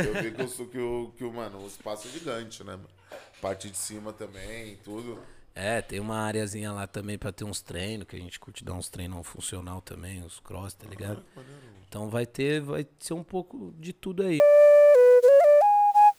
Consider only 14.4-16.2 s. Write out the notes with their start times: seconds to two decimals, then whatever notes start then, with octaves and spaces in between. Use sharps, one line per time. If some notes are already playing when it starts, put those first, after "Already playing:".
Already playing: D5
14.95 B4
15.23 B4
15.28 C#5
15.40 F5
15.44 D5
15.61 G#5
15.94 G#5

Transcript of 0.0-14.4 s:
eu vi que, eu sou, que, o, que o, mano, o espaço é gigante, né? mano? Parte de cima também, tudo. É, tem uma areazinha lá também pra ter uns treinos, que a gente curte dar uns treinos funcional também, os cross, tá ligado? Então vai ter, vai ser um pouco de tudo aí.